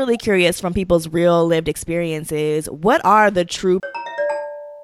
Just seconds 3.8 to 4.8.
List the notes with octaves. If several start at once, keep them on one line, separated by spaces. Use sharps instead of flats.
C#5
A#5
E5
D5
A5